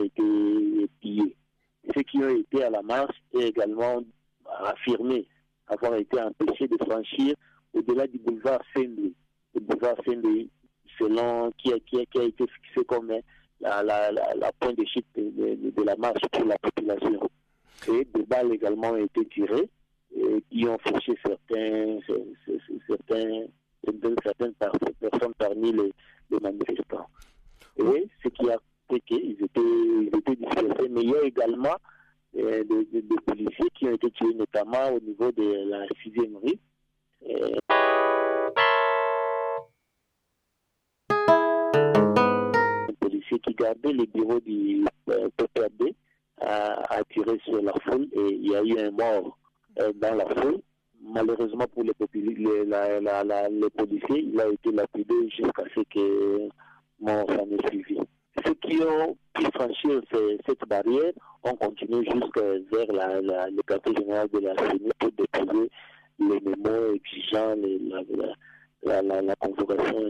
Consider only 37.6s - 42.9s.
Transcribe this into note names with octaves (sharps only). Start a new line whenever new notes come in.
E4 G4 G#4 B4 C#5 D#5
A#4 C#5 E5 A5 B5 C6
G#4
E4
D3
G#2
B3
A#4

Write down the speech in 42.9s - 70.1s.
un policier qui gardait les bureaux du euh, a, tiré sur la foule et il y a eu un mort dans la foule. Malheureusement pour les, les policiers, il a été lapidé jusqu'à ce que s'en est suivi. Ceux qui ont pu franchir cette barrière ont continué jusqu'à vers la, le quartier général de la CENI pour déposer les mémos exigeant les, la, la, la, convocation